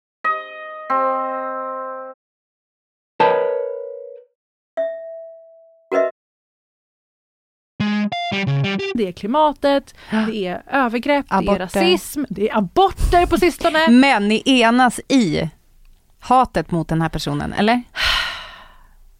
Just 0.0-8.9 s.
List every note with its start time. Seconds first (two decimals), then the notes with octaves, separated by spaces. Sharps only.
0.24 D#5
0.90 C4
3.20 A#4 B4 C#5 D#5 G5 A5
4.77 E5
5.92 F#4 A#4 B4 D#5 E5
7.80 G#3
8.12 F5
8.32 G3
8.47 C#3
8.64 G3
8.79 G4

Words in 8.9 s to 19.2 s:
det är klimatet, det är övergrepp, det Aborter. är rasism, det är aborter på sistone. Men ni enas i hatet mot den här personen, eller?